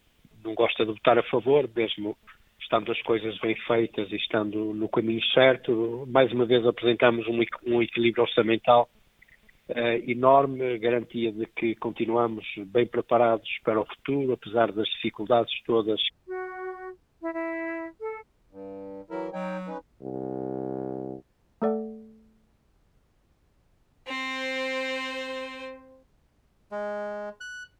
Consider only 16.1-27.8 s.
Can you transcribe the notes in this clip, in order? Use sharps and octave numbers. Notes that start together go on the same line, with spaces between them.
F#4
E4
E4
A4
G2
E3 F#3 E4 A#4
F#3 D#4 C#5 G5
C#4 D#4 B4
C2
A3 A4 D5 F#5
C4 C5
G#3
F#6